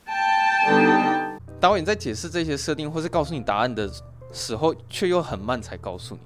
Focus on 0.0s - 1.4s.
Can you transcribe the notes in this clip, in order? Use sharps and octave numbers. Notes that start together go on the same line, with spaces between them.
G5 A5
D3 G3 B3 D#4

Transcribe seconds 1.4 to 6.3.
导演在解释这些设定或是告诉你答案的时候，却又很慢才告诉你。